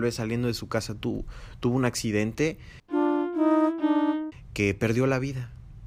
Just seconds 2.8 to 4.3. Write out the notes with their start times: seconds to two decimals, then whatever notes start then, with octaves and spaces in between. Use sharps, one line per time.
2.91 D4 F4
3.35 D#4 E4
3.80 D4 D#4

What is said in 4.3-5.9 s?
que perdió la vida